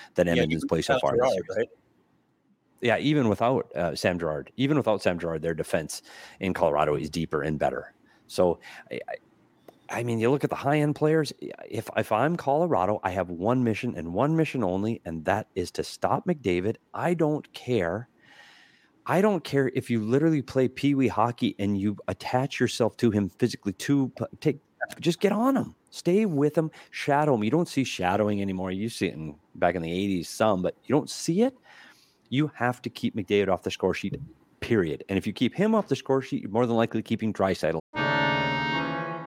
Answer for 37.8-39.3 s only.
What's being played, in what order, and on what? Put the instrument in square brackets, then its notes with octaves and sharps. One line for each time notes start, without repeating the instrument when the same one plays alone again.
[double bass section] D#2 C#3 [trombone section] G#2 A3 D4 [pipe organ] D#4
[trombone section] E3 F3 C#4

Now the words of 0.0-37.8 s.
That yeah, Edmonton's played so far. Girard, right? Yeah, even without uh, Sam Girard, even without Sam Girard, their defense in Colorado is deeper and better. So, I, I mean, you look at the high end players. If if I'm Colorado, I have one mission and one mission only, and that is to stop McDavid. I don't care I don't care if you literally play pee wee hockey and you attach yourself to him physically to take, just get on him, stay with him, shadow him. You don't see shadowing anymore. You see it in, back in the 80s, some, but you don't see it. You have to keep McDavid off the score sheet period. And if you keep him off the score sheet, you're more than likely keeping Draisaitl